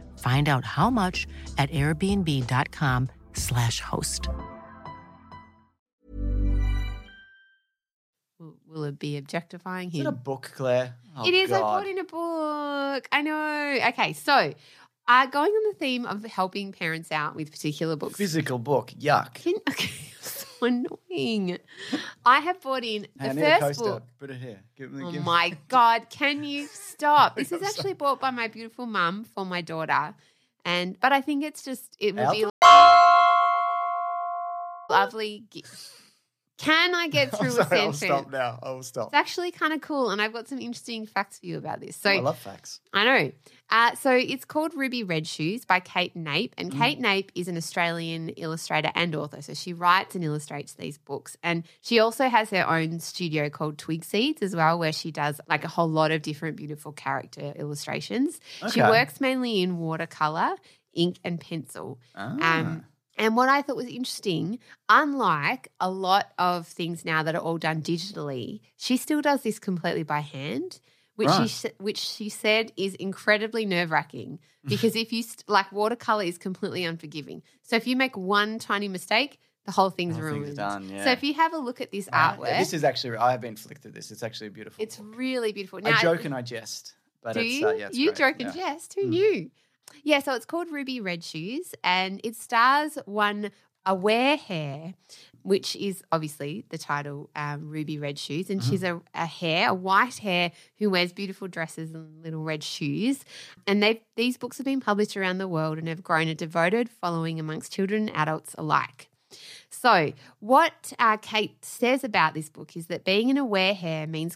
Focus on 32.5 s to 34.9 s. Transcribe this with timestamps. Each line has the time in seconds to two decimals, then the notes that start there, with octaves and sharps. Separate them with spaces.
32.62 F5 C6 C#6 E6 F6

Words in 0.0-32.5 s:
Find out how much at airbnb.com/slash host. will it be objectifying Is it a book, Claire? Oh, it is. I God. bought in a book. I know. Okay, so uh, going on the theme of helping parents out with particular books. Physical book. Yuck. Can, okay, so annoying. I have bought in the Hey, I need a first book. Put it here. Give me, Oh give me- my God, can you stop? This is actually bought by my beautiful mum for my daughter. And but I think it's just it would Our be daughter?